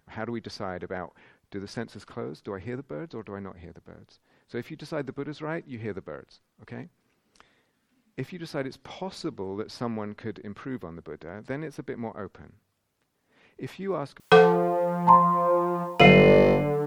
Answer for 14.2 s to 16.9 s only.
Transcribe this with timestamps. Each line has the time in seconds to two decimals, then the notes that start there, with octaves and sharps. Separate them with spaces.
14.32 F3 A4 F#5 D6
15.07 A5 A#5 C6
16.00 G1 D3 F#3 F5 C7 D#7 F#7